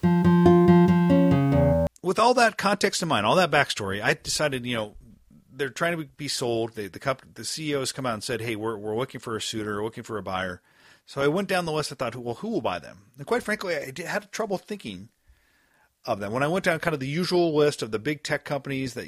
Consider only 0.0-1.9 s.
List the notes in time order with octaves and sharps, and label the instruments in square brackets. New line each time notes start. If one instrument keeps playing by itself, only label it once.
[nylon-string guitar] F3
F3
F4
F3
F3
C#4
C#3
E2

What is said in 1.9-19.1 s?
with all that context in mind, all that backstory, I decided, you know, they're trying to be sold. They, the company, the come out and said, "Hey, we're we're looking for a suitor, looking for a buyer." So I went down the list. I thought, well, who will buy them? And quite frankly, I had trouble thinking of them. When I went down kind of the usual list of the big tech companies that